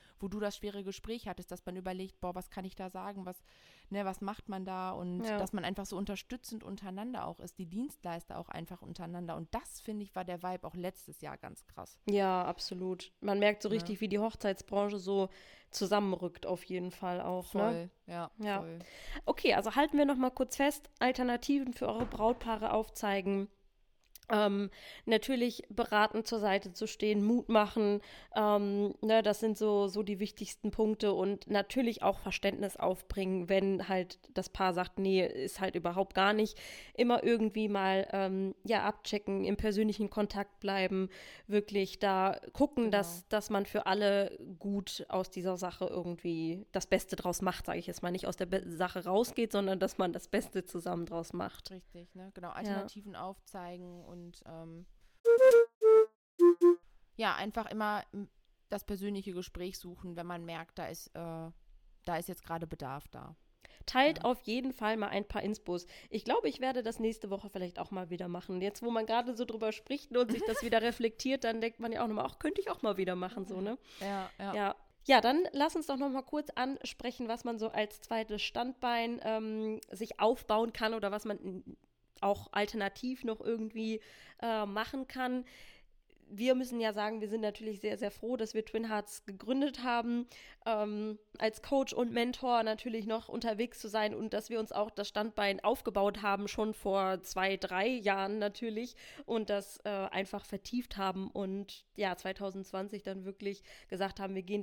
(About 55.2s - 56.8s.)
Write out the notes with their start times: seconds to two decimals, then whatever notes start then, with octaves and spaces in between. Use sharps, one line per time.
55.26 A#4
55.39 C5
55.52 A#4
55.83 A4
56.40 F4
56.62 F4